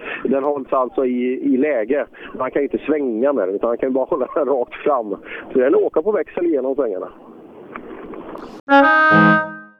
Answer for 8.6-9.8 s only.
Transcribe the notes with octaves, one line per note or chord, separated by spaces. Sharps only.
C#4
D#4
G#2 E3 G#3